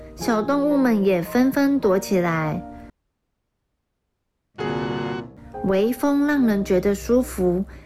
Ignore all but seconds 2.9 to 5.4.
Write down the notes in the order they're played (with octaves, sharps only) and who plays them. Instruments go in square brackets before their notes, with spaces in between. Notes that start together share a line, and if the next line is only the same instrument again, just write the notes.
[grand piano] G1 G#4 [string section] C2 [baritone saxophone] A#2 [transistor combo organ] F#4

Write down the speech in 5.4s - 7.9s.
微风让人觉得舒服，